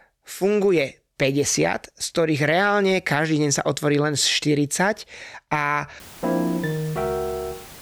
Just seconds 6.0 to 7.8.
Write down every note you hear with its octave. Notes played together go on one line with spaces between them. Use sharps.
F3 A#3 C4 D4 E4
D#3 A6
C#2 F#4 A#4 E5 G5